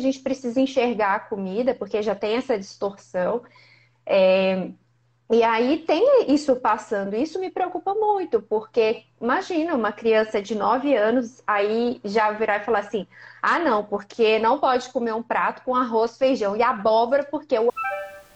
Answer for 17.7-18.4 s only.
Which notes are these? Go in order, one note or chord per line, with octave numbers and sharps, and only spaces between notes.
E6
G5
D5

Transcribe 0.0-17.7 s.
gente precisa enxergar a comida, porque já tem essa distorção. É, e aí tem isso passando, isso me preocupa muito, porque imagina uma criança de 9 anos aí já virar e falar assim: ah, não, porque não pode comer um prato com arroz, feijão e abóbora, porque o